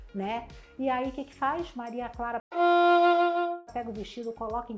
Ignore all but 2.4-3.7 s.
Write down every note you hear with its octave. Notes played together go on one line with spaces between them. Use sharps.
F4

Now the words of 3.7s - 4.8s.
pega o vestido, coloca em